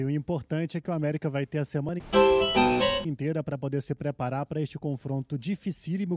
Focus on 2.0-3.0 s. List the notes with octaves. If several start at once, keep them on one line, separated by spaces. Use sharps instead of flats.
E4 G4 C5 E5 A5 C6
E5 B5
B1 B2 G5 A5 D#6
C5 C#5 A#5 B5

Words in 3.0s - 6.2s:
inteira para poder se preparar para este confronto dificílimo